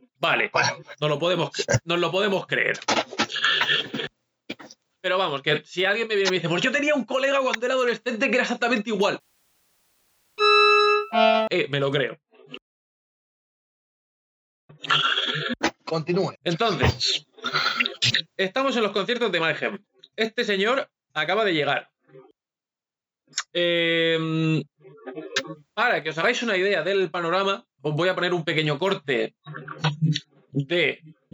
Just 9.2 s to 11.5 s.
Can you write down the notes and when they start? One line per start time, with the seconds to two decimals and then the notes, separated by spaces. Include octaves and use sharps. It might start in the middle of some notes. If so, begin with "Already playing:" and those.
10.40 G#4 E6
11.13 A3 E5 F5